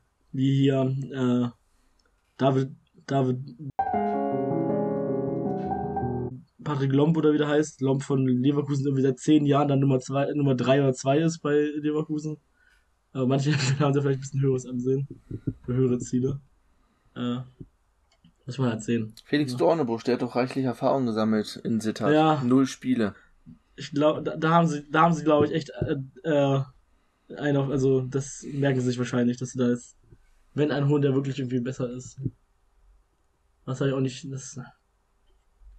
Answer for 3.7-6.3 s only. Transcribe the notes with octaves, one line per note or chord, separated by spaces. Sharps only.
G5
F#5
G#3 F5
C#4
C3
E3
G#3 D5
C#4
C3
E3
G3 F#5
E2 F#5
G5
E2
G5
B2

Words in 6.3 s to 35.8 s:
Patrick Lomb oder wie der heißt, Lomb von Leverkusen irgendwie seit zehn Jahren dann Nummer zwei, Nummer drei oder zwei ist bei Leverkusen. Aber manche haben da vielleicht ein bisschen höheres Ansehen. Für höhere Ziele. Äh, muss man halt sehen. Felix Ja. Dornebusch, der hat doch reichlich Erfahrung gesammelt in Sittard. Ja. Null Spiele. Ich glaube, da, da haben sie, da haben sie, glaube ich, echt äh, äh, einen auf, also das merken sie sich wahrscheinlich, dass sie da jetzt, wenn ein Hund, der wirklich irgendwie besser ist. Was habe ich auch nicht, das.